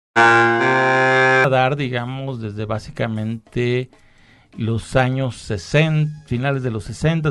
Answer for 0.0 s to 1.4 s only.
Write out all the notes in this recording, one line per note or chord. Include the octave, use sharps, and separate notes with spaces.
A#2
C3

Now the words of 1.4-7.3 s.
a dar, digamos, desde básicamente los años 60, finales de los 60,